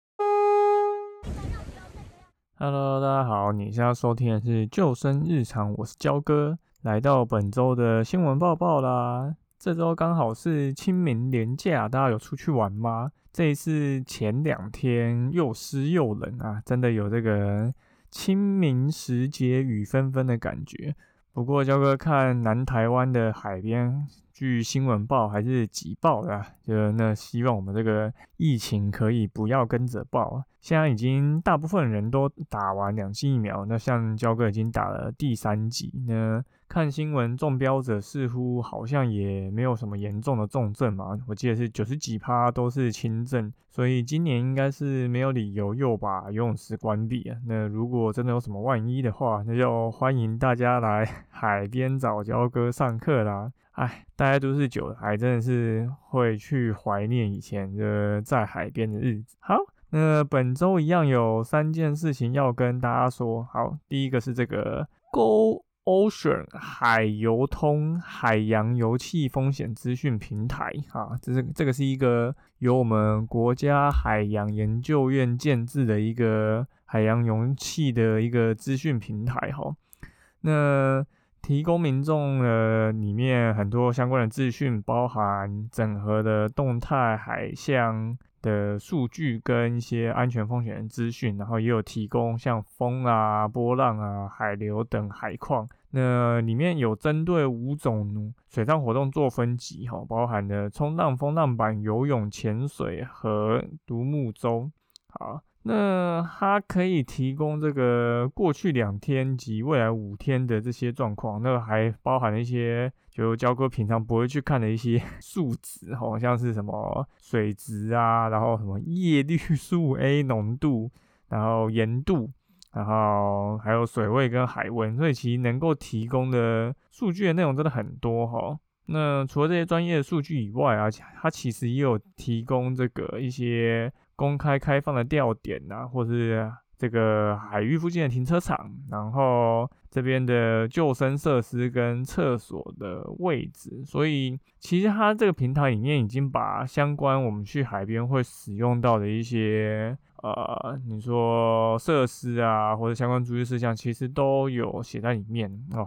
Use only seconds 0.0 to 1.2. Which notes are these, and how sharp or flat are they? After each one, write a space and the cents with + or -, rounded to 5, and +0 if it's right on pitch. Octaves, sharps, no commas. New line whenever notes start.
G#4 -15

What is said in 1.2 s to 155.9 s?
Hello，大家好，你现在收听的是救生日常，我是焦哥，来到本周的新闻报报啦。这周刚好是清明连假，大家有出去玩吗？这一次前两天又湿又冷啊，真的有这个清明时节雨纷纷的感觉。不过，焦哥看南台湾的海边，据新闻报还是挤爆的，就那希望我们这个疫情可以不要跟着爆。现在已经大部分人都打完两剂疫苗，那像焦哥已经打了第三剂，那看新闻中标者似乎好像也没有什么严重的重症嘛，我记得是九十几趴都是轻症，所以今年应该是没有理由又把游泳池关闭啊。那如果真的有什么万一的话，那就欢迎大家来海边找焦哥上课啦。哎，大家都是久了，还真的是会去怀念以前的在海边的日子。好。那本周一样有三件事情要跟大家说。好，第一个是这个 Go Ocean 海游通海洋油气风险资讯平台啊，这是这个是一个由我们国家海洋研究院建制的一个海洋油气的一个资讯平台哈。那提供民众的里面很多相关的资讯，包含整合的动态海象。的数据跟一些安全风险的资讯，然后也有提供像风啊、波浪啊、海流等海况。那里面有针对五种水上活动做分级，哈，包含了冲浪、风浪板、游泳、潜水和独木舟。好。那它可以提供这个过去两天及未来五天的这些状况，那还包含了一些就交哥平常不会去看的一些数值，好像是什么水质啊，然后什么叶绿素 A 浓度，然后盐度，然后还有水位跟海温，所以其实能够提供的数据的内容真的很多哈。那除了这些专业的数据以外啊，它其实也有提供这个一些。公开开放的钓点呐，或是这个海域附近的停车场，然后这边的救生设施跟厕所的位置，所以其实它这个平台里面已经把相关我们去海边会使用到的一些呃，你说设施啊，或者相关注意事项，其实都有写在里面哦。